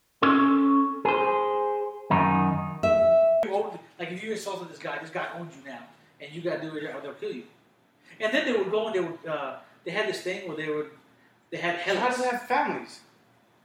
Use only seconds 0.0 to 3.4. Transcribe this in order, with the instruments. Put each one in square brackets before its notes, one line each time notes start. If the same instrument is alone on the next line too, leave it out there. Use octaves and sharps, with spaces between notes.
[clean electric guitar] C#4 A4 C6
G#4 C5
F#2 D#3 D#4
[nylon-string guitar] E5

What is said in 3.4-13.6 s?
you own, like if you insulted this guy, this guy owns you now, and you got to do it or they'll kill you. And then they would go and they would, uh, they had this thing where they would, they had So how do they have families?